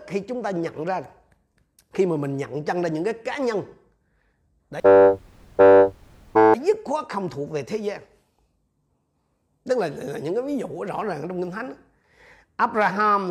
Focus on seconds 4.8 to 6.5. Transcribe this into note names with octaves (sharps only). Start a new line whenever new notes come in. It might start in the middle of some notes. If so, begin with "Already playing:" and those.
G2
G2
A2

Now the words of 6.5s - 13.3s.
dứt khoát không thuộc về thế gian. Tức là, là những cái ví dụ rõ ràng trong kinh thánh. Abraham